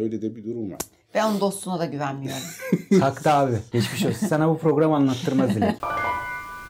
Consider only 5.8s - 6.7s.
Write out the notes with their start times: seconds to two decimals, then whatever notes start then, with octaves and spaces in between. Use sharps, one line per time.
5.83 D6
5.90 F#6
5.97 C7
6.04 B5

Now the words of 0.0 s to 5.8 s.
öyle de bir durum var. Ve onun dostuna da güvenmiyorum. Taktı abi. Geçmiş olsun. Sana bu program anlattırmaz bile.